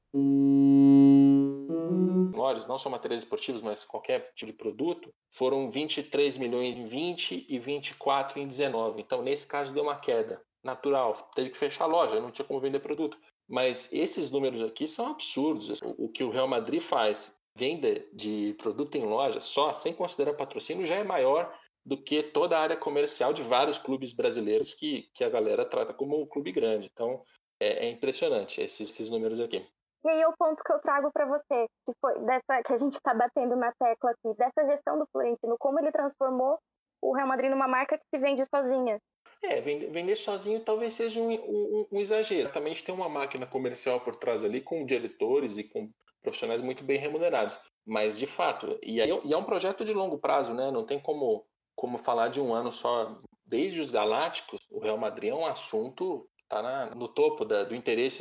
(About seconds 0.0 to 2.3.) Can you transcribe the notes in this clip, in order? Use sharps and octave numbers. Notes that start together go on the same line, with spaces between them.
C#3
E3
F#3
F#3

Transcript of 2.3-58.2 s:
lojas, não só materiais esportivos, mas qualquer tipo de produto, foram 23 milhões em 20 e 24 em 19. Então, nesse caso, deu uma queda natural. Teve que fechar a loja, não tinha como vender produto. Mas esses números aqui são absurdos. O que o Real Madrid faz, venda de produto em loja, só sem considerar patrocínio, já é maior do que toda a área comercial de vários clubes brasileiros que, que a galera trata como um clube grande. Então, é, é impressionante esses, esses números aqui. E aí o ponto que eu trago para você, que foi dessa que a gente está batendo na tecla aqui, dessa gestão do Florentino, como ele transformou o Real Madrid numa marca que se vende sozinha. É, vender sozinho talvez seja um, um, um exagero. Também tem uma máquina comercial por trás ali com diretores e com profissionais muito bem remunerados. Mas, de fato, e, aí, e é um projeto de longo prazo, né? Não tem como, como falar de um ano só. Desde os Galácticos, o Real Madrid é um assunto está no topo da, do interesse